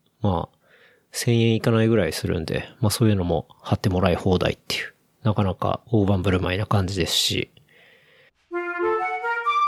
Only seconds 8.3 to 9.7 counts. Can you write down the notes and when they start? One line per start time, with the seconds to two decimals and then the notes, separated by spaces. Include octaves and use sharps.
8.52 F4
8.81 A4
8.99 F#5
9.22 A#4
9.44 D6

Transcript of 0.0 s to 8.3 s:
まあ、1000円いかないぐらいするんで、まあそういうのも貼ってもらい放題っていう、なかなか大盤振る舞いな感じですし。